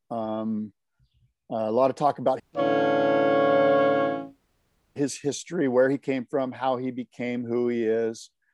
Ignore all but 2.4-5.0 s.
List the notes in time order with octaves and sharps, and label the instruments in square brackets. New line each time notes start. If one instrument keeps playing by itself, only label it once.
[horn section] A2 D3 E3 C#4 C#5 F5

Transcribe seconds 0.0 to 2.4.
Um, a lot of talk about